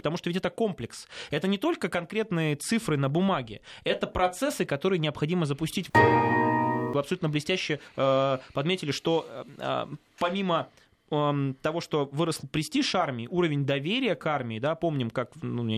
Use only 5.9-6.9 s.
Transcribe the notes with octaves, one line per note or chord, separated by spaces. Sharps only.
B2 A#3 D#4 G4 G#4 A#5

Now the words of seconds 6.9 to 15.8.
Вы абсолютно блестяще э, подметили, что э, помимо эм, того, что вырос престиж армии, уровень доверия к армии, да, помним, как, ну, я